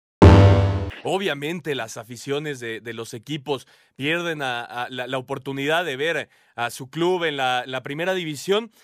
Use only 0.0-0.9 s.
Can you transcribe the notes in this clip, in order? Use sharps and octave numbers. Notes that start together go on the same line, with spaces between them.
E2 G2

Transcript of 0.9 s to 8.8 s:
Obviamente las aficiones de, los equipos pierden la, oportunidad de ver a su club en la, la, primera división.